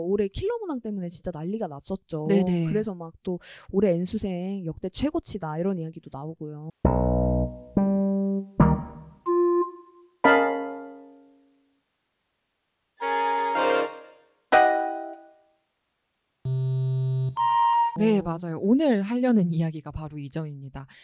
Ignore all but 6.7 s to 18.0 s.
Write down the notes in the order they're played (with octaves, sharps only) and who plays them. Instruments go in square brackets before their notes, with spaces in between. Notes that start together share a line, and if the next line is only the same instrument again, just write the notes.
[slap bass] B1
G3
C#2 D#3 G3 A#3
[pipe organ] F4
[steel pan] C#4 A#4 D#5 F5 A5 B5
[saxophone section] C#4 A#4 [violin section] G#4 A6 [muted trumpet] A#5
[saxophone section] C#3 F3 D#4 [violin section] A#4 D5 [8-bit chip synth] C5 F5
[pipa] E4 G4 D#5 F#5
[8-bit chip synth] C3
[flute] A#5 [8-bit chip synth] C6